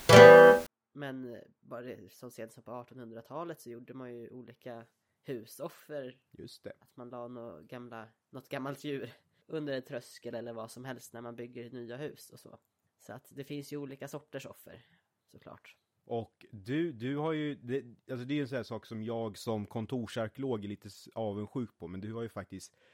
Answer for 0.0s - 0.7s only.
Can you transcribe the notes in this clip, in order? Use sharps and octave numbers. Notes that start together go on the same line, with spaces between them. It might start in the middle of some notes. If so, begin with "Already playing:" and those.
E3 G3 B3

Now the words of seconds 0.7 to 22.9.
Men eh, bara det- så sent som på 1800-talet så gjorde man ju olika husoffer. Just det. Att man la något, gamla, något gammalt djur under en tröskel eller vad som helst när man bygger nya hus och så. Så att det finns ju olika sorters offer såklart. Och du, du har ju, det, alltså det är en sån här sak som jag som kontorsarkeolog är lite avundsjuk på, men du har ju faktiskt